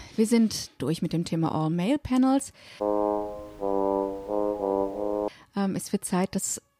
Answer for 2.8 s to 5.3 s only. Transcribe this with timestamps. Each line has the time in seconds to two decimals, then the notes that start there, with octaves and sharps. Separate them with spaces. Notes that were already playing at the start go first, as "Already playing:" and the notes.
Already playing: G#2
3.61 G2
4.28 G#2
4.60 G2
4.93 G#2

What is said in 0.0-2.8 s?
Wir sind durch mit dem Thema All Male Panels.